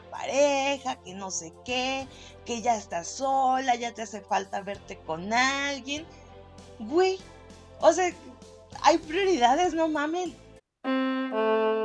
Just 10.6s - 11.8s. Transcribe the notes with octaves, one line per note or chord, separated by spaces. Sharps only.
C4
A3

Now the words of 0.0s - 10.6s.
pareja, que no sé qué, que ya estás sola, ya te hace falta verte con alguien. Güey, o sea, hay prioridades, no mamen.